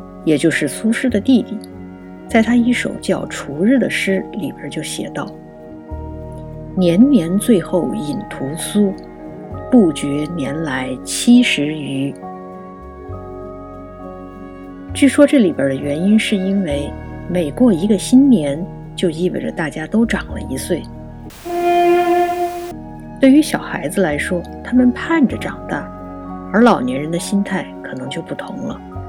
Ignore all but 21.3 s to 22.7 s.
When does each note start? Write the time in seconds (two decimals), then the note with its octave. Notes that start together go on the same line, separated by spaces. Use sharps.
21.49 F4